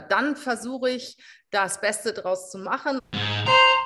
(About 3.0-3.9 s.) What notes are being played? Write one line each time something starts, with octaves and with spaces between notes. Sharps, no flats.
G#2
C5 A#5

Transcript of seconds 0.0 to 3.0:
dann versuche ich, das Beste draus zu machen.